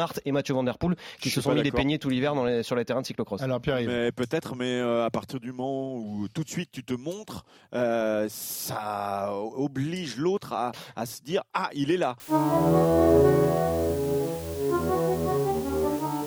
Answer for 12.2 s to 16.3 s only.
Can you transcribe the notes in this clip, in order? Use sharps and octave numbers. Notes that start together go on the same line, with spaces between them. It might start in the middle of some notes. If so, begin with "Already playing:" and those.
D3 D#4
E2 E4
E3
F#4
E2
F#4
C#3
E2 F#4
E3
E2
C#3
E2
E3
E2
C#3
E2 F4
E3 F#4
E2 F#4
C#3 F#4
D#2 G4
D#2 C#4
D3 D4
D3 D#4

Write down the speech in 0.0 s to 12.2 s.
van Aert et Mathieu Van Der Poel qui se sont mis les d'accord. peignets tout l'hiver sur les terrains de cyclocross. Alors Pierre Mais peut-être, mais euh, à partir du moment où tout de suite tu te montres, euh, ça oblige l'autre à, à se dire ah il est là.